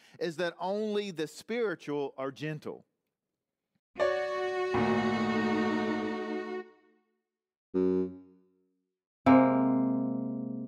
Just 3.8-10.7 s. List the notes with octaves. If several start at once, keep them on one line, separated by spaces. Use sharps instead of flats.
F#4 C#5 D5
G#1 A#2 A3 D#4
F#2
C3 G#3 A#3